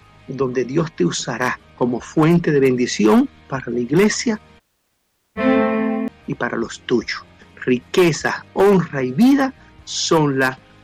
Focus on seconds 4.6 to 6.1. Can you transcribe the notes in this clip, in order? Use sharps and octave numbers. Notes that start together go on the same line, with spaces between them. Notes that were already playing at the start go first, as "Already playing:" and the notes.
A3 C4